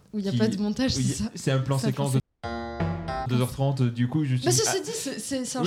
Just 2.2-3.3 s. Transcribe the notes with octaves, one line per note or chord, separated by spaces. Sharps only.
D2 A#2
F#1 F#2 E3
A1 C3